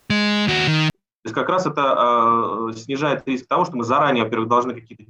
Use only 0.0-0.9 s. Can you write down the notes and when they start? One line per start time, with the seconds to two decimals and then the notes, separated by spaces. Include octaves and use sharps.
0.10 G#3
0.47 D#2 F#4
0.67 D#3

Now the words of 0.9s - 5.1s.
То есть как раз это э, снижает риск того, что мы заранее, во-первых, должны какие-то